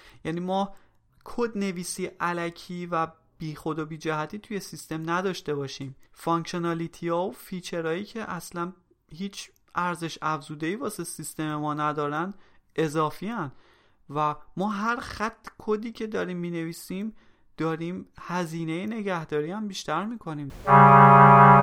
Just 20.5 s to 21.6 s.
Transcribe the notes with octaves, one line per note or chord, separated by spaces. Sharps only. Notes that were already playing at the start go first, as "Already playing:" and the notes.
C#3 G3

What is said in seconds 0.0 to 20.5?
یعنی ما کد نویسی الکی و بی خود و بی جهتی توی سیستم نداشته باشیم functionality ها و feature هایی که اصلا هیچ ارزش افزوده ای واسه سیستم ما ندارن اضافی هن. و ما هر خط کدی که داریم می نویسیم داریم هزینه نگهداری هم بیشتر می‌کنیم